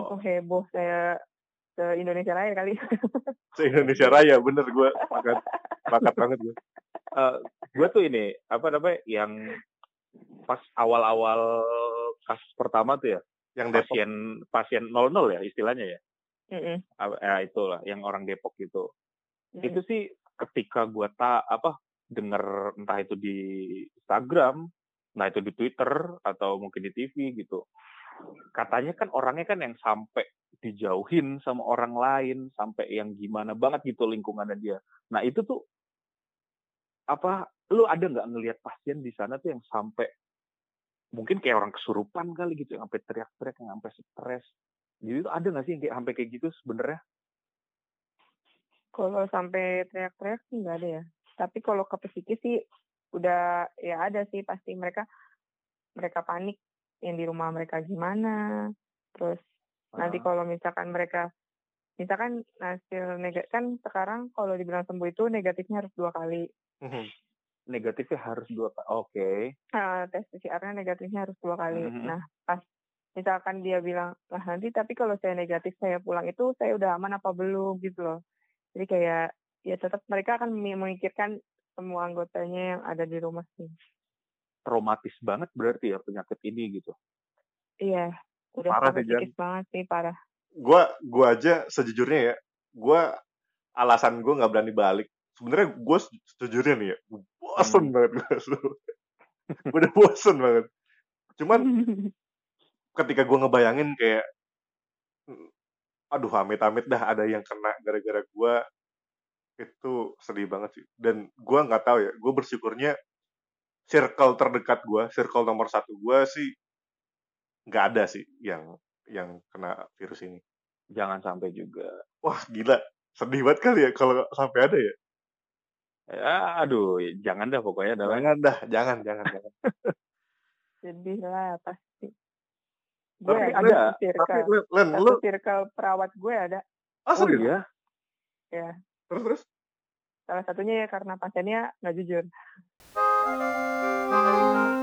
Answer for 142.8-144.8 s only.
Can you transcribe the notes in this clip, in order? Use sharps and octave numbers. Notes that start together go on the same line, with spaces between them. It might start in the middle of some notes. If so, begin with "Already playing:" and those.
G#4 C5 D#5
C4 F5
D#5
D5 F5
C4
G4
G#3 G#4 C5
D5
G#4 C5
C4
A#4